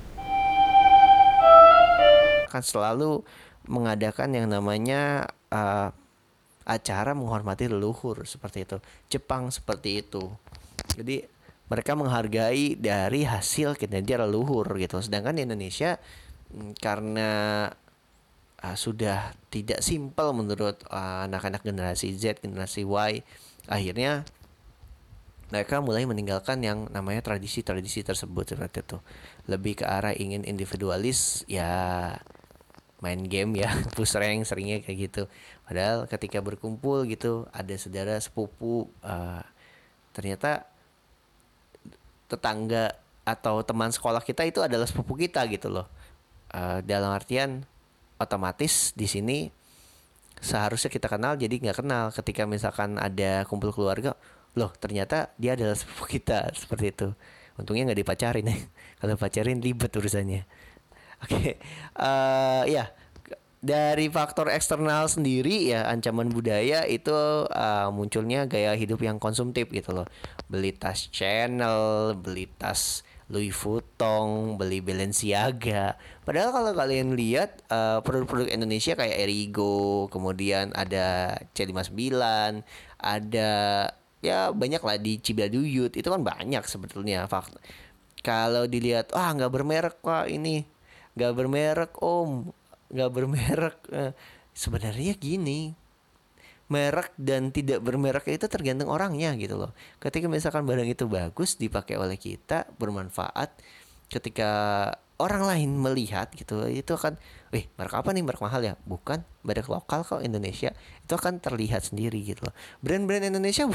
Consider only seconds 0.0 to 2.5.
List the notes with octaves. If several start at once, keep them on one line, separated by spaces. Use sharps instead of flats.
G5
E5
F5
D5